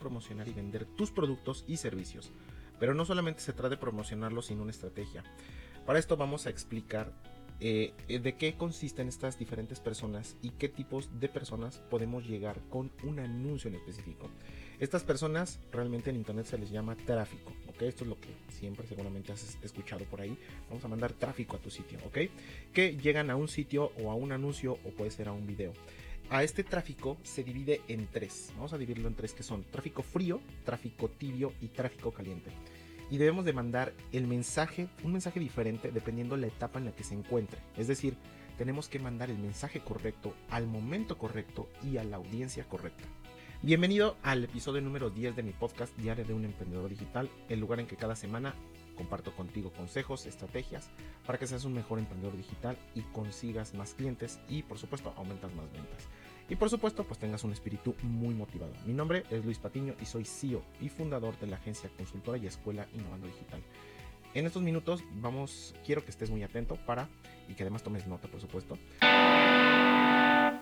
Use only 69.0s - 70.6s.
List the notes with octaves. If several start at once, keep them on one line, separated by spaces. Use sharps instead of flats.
B3 D4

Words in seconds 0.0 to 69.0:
promocionar y vender tus productos y servicios. Pero no solamente se trata de promocionarlos sin una estrategia. Para esto vamos a explicar eh, de qué consisten estas diferentes personas y qué tipos de personas podemos llegar con un anuncio en específico. Estas personas realmente en internet se les llama tráfico, ¿ok? Esto es lo que siempre seguramente has escuchado por ahí. Vamos a mandar tráfico a tu sitio, ¿ok? Que llegan a un sitio o a un anuncio o puede ser a un video. A este tráfico se divide en tres. Vamos a dividirlo en tres que son tráfico frío, tráfico tibio y tráfico caliente y debemos de mandar el mensaje, un mensaje diferente dependiendo la etapa en la que se encuentre. Es decir, tenemos que mandar el mensaje correcto al momento correcto y a la audiencia correcta. Bienvenido al episodio número 10 de mi podcast Diario de un Emprendedor Digital, el lugar en que cada semana comparto contigo consejos, estrategias para que seas un mejor emprendedor digital y consigas más clientes y por supuesto aumentas más ventas. Y por supuesto, pues tengas un espíritu muy motivado. Mi nombre es Luis Patiño y soy CEO y fundador de la agencia consultora y escuela Innovando Digital. En estos minutos vamos, quiero que estés muy atento para y que además tomes nota, por supuesto,